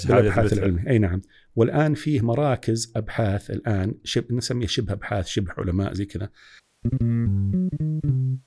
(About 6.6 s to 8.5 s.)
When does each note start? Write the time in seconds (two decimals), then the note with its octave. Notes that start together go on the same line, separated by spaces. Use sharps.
6.85 A#2
6.92 C3
7.00 A#2
7.26 G2
7.53 F#3
7.72 D3
7.80 D#3
8.04 D3
8.08 C3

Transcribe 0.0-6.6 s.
بالأبحاث. العلمية أي نعم والآن فيه مراكز أبحاث الآن شبه نسميه شبه أبحاث شبه علماء زي كذا